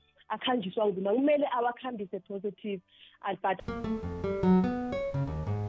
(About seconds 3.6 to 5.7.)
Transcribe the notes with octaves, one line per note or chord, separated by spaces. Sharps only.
A#3
A3
F2
G3
F#3
B3
C#5
C#3
D#2
G#2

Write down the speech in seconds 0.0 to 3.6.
akhanjiswa nguma. Kumele awakhambise positive and but